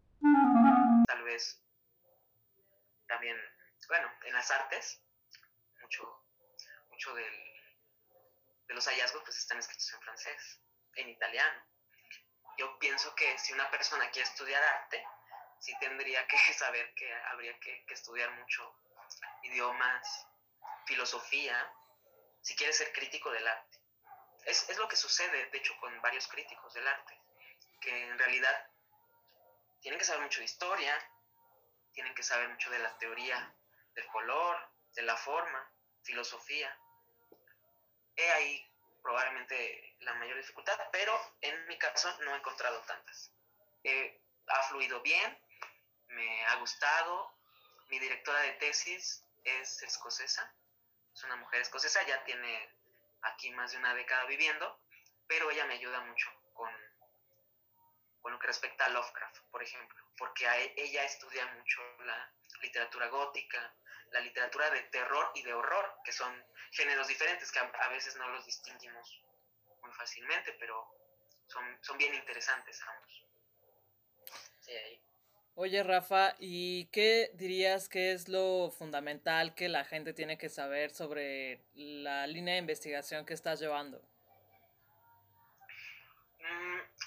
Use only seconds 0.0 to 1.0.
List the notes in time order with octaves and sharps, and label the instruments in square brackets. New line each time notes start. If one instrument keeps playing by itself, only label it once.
[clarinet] D4
C#4
B3
A#3
C#4
B3
A#3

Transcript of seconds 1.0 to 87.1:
tal vez también, bueno, en las artes, mucho, mucho de los hallazgos pues están escritos en francés, en italiano. Yo pienso que si una persona quiere estudiar arte, sí tendría que saber que habría que, que estudiar mucho idiomas, filosofía, si quieres ser crítico del arte. Es, es, lo que sucede, de hecho, con varios críticos del arte, que en realidad tienen que saber mucho de historia, tienen que saber mucho de la teoría del color, de la forma, filosofía. He ahí probablemente la mayor dificultad, pero en mi caso no he encontrado tantas. ha fluido bien, me ha gustado, mi directora de tesis es escocesa, es una mujer escocesa, ya tiene aquí más de una década viviendo, pero ella me ayuda mucho con, con lo que respecta a Lovecraft, por ejemplo, porque e, ella estudia mucho la literatura gótica, la literatura de terror y de horror, que son géneros diferentes que a, veces no los distinguimos muy fácilmente, pero son, son bien interesantes ambos. Sí, ahí. Oye, Rafa, ¿y qué dirías que es lo fundamental que la gente tiene que saber sobre la línea de investigación que estás llevando? Mm,